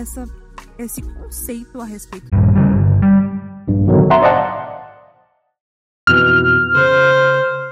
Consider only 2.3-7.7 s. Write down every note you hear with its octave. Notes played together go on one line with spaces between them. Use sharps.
A#1 G2
C#3 E3 G3
G1
G3
A#1 G2
A#1 G#2 B2 D3 D#3 F#3
E5 F#5 A#5 C6
C5 D5 D#5 F5 F#5 A5
F2 B2 E3 F6
C#3 C5